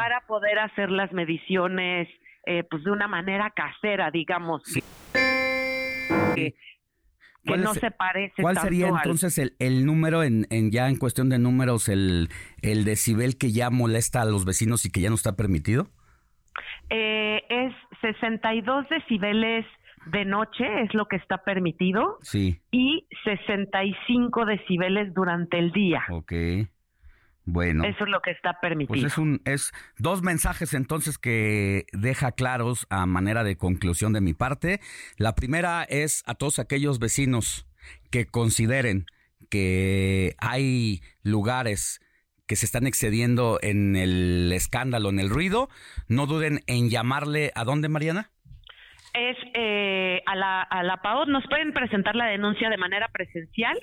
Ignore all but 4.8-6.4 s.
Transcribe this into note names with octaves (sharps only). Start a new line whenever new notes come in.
C4 A6 C7 D7
G1 G#2 E3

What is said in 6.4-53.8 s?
que, que ¿Cuál no es- se parece ¿Cuál tanto sería al- entonces el, el número en, en ya en cuestión de números, el, el decibel que ya molesta a los vecinos y que ya no está permitido? Eh, es 62 decibeles de noche, es lo que está permitido, Sí, y 65 decibeles durante el día. ok. Bueno. Eso es lo que está permitido. Pues es un es dos mensajes entonces que deja claros a manera de conclusión de mi parte. La primera es a todos aquellos vecinos que consideren que hay lugares que se están excediendo en el escándalo, en el ruido, no duden en llamarle a dónde, Mariana? Es eh, a la a la PAOT nos pueden presentar la denuncia de manera presencial,